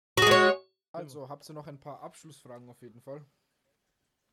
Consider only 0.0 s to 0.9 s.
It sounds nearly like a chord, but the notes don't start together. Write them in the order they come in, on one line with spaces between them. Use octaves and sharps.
F#4 G#4 G#3 C#5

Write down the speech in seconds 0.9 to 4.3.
also habt ihr noch ein paar Abschlussfragen auf jeden Fall.